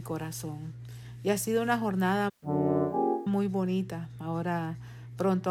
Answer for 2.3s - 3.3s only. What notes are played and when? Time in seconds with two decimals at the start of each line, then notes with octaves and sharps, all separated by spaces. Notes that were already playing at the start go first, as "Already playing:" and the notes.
2.45 F#2 D3
2.92 A#3 C#4 F4 G4 G#4 G#5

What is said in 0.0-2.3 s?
corazón. Y ha sido una jornada